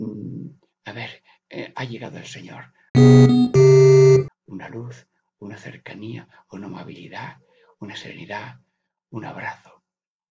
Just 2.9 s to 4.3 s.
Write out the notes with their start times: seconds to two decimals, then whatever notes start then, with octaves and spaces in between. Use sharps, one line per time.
2.95 C3 B3 G#4
3.30 B3
3.54 C#3 G4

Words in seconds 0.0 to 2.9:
A ver, eh, ha llegado el Señor,